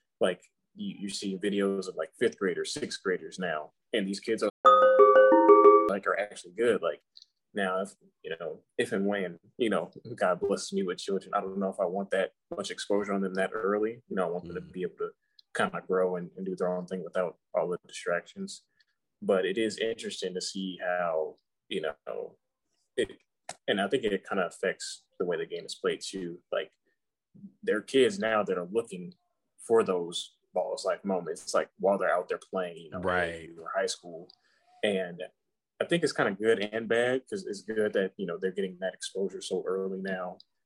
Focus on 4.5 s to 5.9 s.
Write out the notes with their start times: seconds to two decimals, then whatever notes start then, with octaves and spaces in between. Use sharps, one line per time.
4.65 C5 D#6
4.82 C5
4.99 G#4
5.15 C5
5.32 E4
5.48 G#4
5.64 G#4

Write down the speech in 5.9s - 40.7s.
like are actually good. Like now, if you know, if and when you know, God blesses me with children, I don't know if I want that much exposure on them that early. You know, I want them to Mm. be able to kind of grow and, and do their own thing without all the distractions. But it is interesting to see how you know it, and I think it kind of affects the way the game is played too. Like there are kids now that are looking for those balls like moments, like while they're out there playing, you know, Right. or high school. And I think it's kind of good and bad because it's good that you know they're getting that exposure so early now.